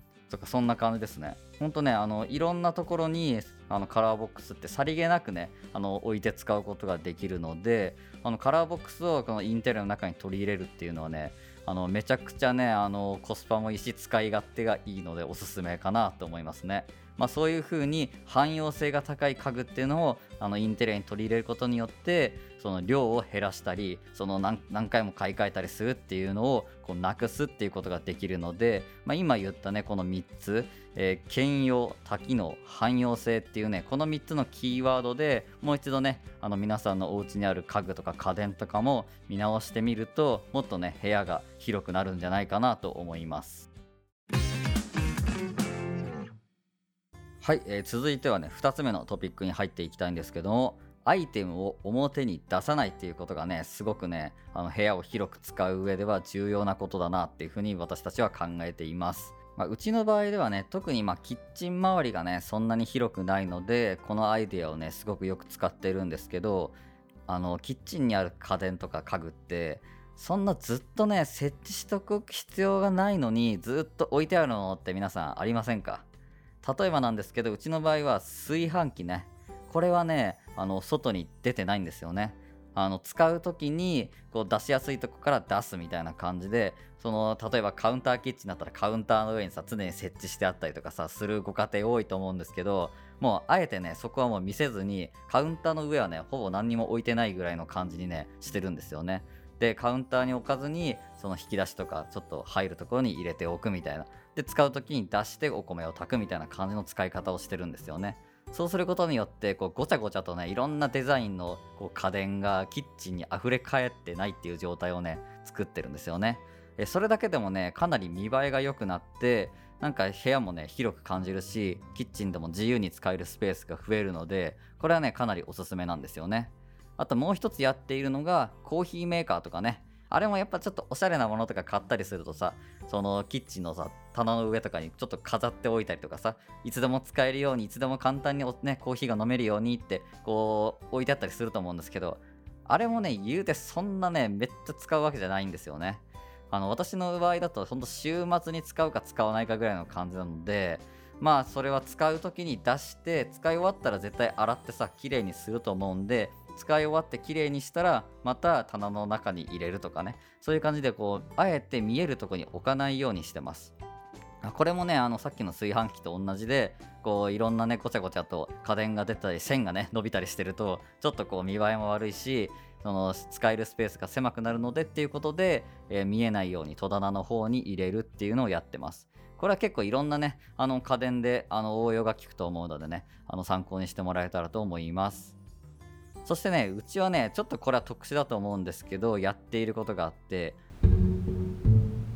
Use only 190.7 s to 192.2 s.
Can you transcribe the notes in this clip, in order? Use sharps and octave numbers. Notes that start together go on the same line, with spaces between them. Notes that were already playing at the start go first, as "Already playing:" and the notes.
F2
F#2
F#2
A2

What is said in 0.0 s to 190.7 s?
とかそんな感じですね。ほんとねあのいろんなところにあのカラーボックスってさりげなくねあの置いて使うことができるのであのカラーボックスをこのインテリアの中に取り入れるっていうのはねあのめちゃくちゃねあのコスパもいいし使い勝手がいいのでおすすめかなと思いますね。まあ、そういう風に汎用性が高い家具っていうのをあのインテリアに取り入れることによってその量を減らしたりその何回も買い替えたりするっていうのをこうなくすっていうことができるので、まあ、今言ったねこの3つ、えー、兼用多機能汎用性っていうねこの3つのキーワードでもう一度ねあの皆さんのお家にある家具とか家電とかも見直してみるともっとね部屋が広くなるんじゃないかなと思います。はい、えー、続いてはね2つ目のトピックに入っていきたいんですけどもアイテムを表に出さないっていうことがねすごくねあの部屋を広く使う上では重要なことだなっていうふうに私たちは考えています。まあ、うちの場合ではね特にまキッチン周りがねそんなに広くないのでこのアイデアをねすごくよく使ってるんですけどあのキッチンにある家電とか家具ってそんなずっとね設置しとく必要がないのにずっと置いてあるのって皆さんありませんか？例えばなんですけどうちの場合は炊飯器ね。これはねあの外に出てないんですよね。あの使う時にこう出しやすいとこから出すみたいな感じでその例えばカウンターキッチンだったらカウンターの上にさ常に設置してあったりとかさするご家庭多いと思うんですけどもうあえてねそこはもう見せずにカウンターの上はねほぼ何にも置いてないぐらいの感じにねしてるんですよね。でカウンターに置かずにその引き出しとかちょっと入るところに入れておくみたいな。で使う時に出してお米を炊くみたいな感じの使い方をしてるんですよね。そうすることによってこうごちゃごちゃとねいろんなデザインのこう家電がキッチンに溢れ返ってないっていう状態をね作ってるんですよね。えそれだけでもねかなり見栄えが良くなってなんか部屋もね広く感じるしキッチンでも自由に使えるスペースが増えるのでこれはねかなりおすすめなんですよね。あともう一つやっているのがコーヒーメーカーとかねあれもやっぱちょっとおしゃれなものとか買ったりするとさそのキッチンのさ棚の上とかにちょっと飾っておいたりとかさいつでも使えるようにいつでも簡単にねコーヒーが飲めるようにってこう置いてあったりすると思うんですけどあれもね言うてそんなねめっちゃ使うわけじゃないんですよね。あの私の場合だとほんと週末に使うか使わないかぐらいの感じなのでまあそれは使う時に出して使い終わったら絶対洗ってさ綺麗にすると思うんで使い終わって綺麗にしたらまた棚の中に入れるとかね。そういう感じでこうあえて見えるとこに置かないようにしてます。これもねあのさっきの炊飯器と同じでこういろんなねごちゃごちゃと家電が出たり線がね伸びたりしてるとちょっとこう見栄えも悪いしその使えるスペースが狭くなるのでっていうことで、えー、見えないように戸棚の方に入れるっていうのをやってます。これは結構いろんなねあの家電であの応用が効くと思うのでねあの参考にしてもらえたらと思います。そしてね、うちはね、ちょっとこれは特殊だと思うんですけど、やっていることがあって、